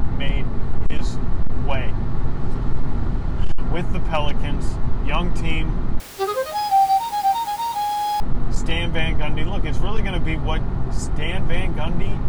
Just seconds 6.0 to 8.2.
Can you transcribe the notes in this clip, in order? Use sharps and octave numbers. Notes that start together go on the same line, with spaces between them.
G4
G#4
C5
D#5
G#5
G5
G5
A#5
G#5
G5
A#5
G#5
A#5
G#5